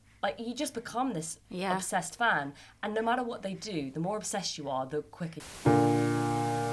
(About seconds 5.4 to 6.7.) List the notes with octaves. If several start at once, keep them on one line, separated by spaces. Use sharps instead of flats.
A#2 D3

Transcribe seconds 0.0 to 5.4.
Like you just become this Yeah. obsessed fan, and no matter what they do, the more obsessed you are, the quicker